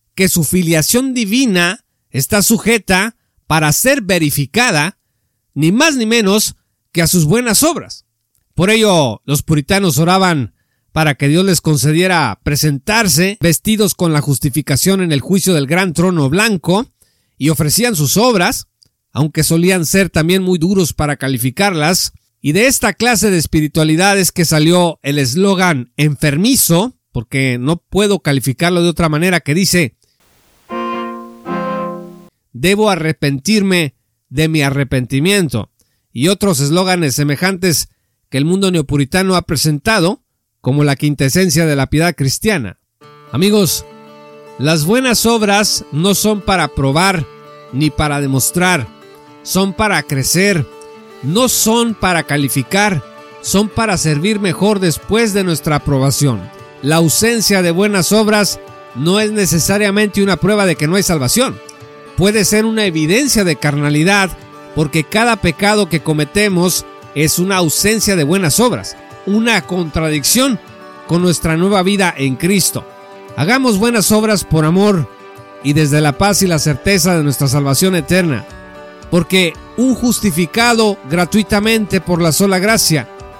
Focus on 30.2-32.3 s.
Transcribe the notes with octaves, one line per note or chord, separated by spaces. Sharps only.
A#3 F4 C5
F3 G#3 C4 F4 C5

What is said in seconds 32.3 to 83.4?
debo arrepentirme de mi arrepentimiento, y otros eslóganes semejantes que el mundo neopuritano ha presentado como la quintesencia de la piedad cristiana. Amigos, las buenas obras no son para probar ni para demostrar, son para crecer, no son para calificar, son para servir mejor después de nuestra aprobación. La ausencia de buenas obras no es necesariamente una prueba de que no hay salvación. Puede ser una evidencia de carnalidad porque cada pecado que cometemos es una ausencia de buenas obras, una contradicción con nuestra nueva vida en Cristo. Hagamos buenas obras por amor y desde la paz y la certeza de nuestra salvación eterna, porque un justificado gratuitamente por la sola gracia